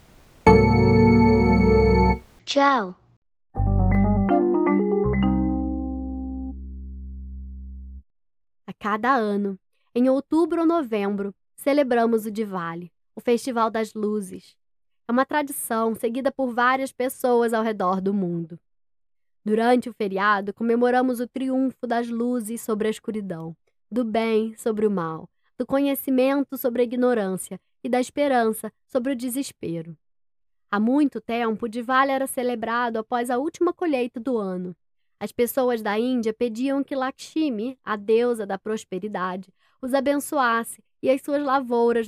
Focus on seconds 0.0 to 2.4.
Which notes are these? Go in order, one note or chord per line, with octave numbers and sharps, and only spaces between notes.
C2 G#2 F#3 A#3 A4 C#7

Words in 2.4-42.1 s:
Tchau! A cada ano, em outubro ou novembro, celebramos o Diwali, o Festival das Luzes. É uma tradição seguida por várias pessoas ao redor do mundo. Durante o feriado, comemoramos o triunfo das luzes sobre a escuridão, do bem sobre o mal, do conhecimento sobre a ignorância e da esperança sobre o desespero. Há muito tempo, o Diwali era celebrado após a última colheita do ano. As pessoas da Índia pediam que Lakshmi, a deusa da prosperidade, os abençoasse e as suas lavouras